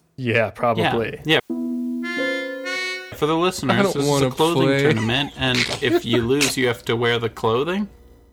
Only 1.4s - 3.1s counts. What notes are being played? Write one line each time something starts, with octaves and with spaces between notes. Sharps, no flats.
B3 E4
F4
C#4 B4 C5
F#4